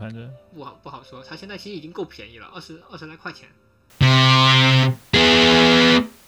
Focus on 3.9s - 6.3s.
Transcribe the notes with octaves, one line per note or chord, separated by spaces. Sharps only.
C3
B3 G#4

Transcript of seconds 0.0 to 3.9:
反正不好不好说，它现在其实已经够便宜了，二十二十来块钱。